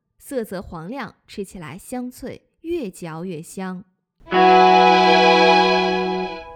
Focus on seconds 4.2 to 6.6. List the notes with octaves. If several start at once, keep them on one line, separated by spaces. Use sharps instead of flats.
F#3 E4 F#4 B4 G#5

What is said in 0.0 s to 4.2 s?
色泽黄亮，吃起来香脆，越嚼越香。